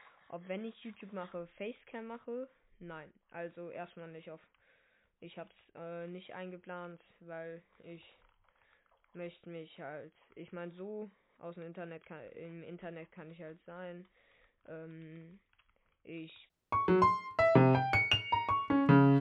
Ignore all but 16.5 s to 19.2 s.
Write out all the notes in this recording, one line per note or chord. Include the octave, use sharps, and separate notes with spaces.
C#6
F#3
C6
E5
C3
G5
C#7
F7
A#5
C#6
C#4
C#3